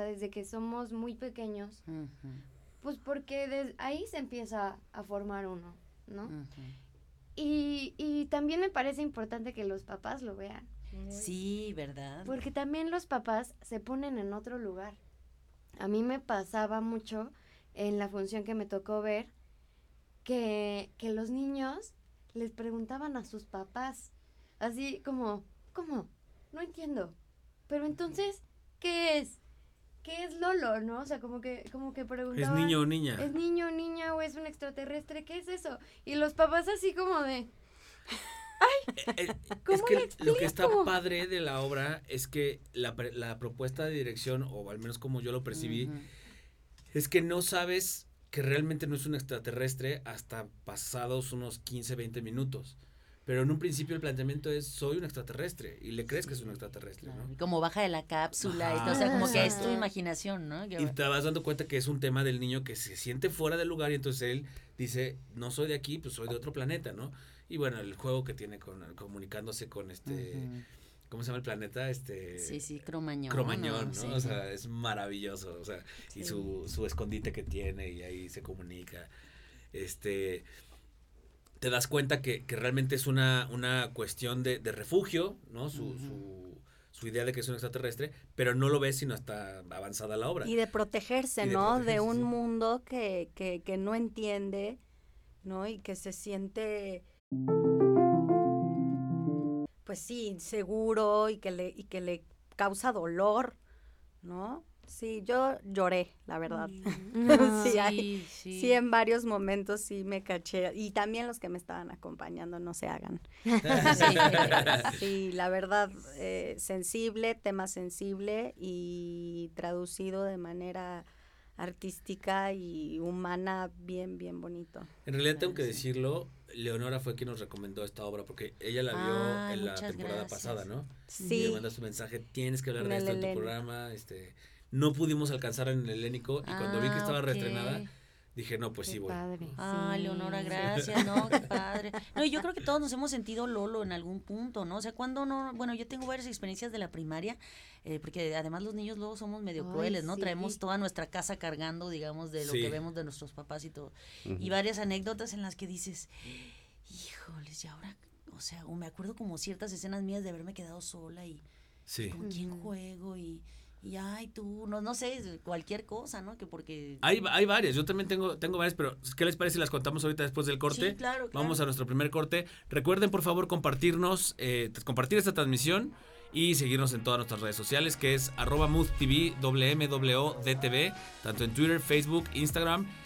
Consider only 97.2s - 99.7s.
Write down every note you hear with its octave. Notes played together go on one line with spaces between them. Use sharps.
C3
E3 A4
C3 A4
C3 G4
C3 F4
E3 E4
A3 F4
C3
E3
C3
C3
E3
D3
D3